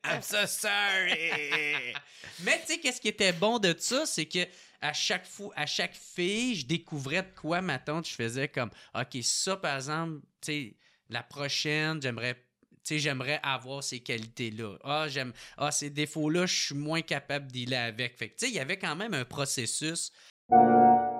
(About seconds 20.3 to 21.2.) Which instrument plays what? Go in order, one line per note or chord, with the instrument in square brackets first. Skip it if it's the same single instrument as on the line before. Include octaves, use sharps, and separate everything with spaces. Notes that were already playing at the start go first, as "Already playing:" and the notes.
[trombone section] D2 A#2 A#3 [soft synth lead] F#5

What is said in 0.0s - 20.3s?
I'm so sorry. Mais tu sais, qu'est-ce qui était bon de ça, c'est que à chaque fois, à chaque fille, je découvrais de quoi ma tante, je faisais comme, ok, ça par exemple, tu sais, la prochaine, j'aimerais, tu j'aimerais avoir ces qualités-là. Ah, j'aime, ah, ces défauts-là, je suis moins capable d'y aller avec. Fait tu sais, il y avait quand même un processus